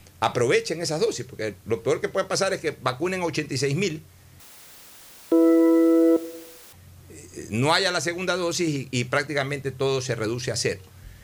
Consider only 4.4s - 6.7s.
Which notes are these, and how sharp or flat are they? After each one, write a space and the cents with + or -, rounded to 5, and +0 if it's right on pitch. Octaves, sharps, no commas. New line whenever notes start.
E4 +0 B4 +0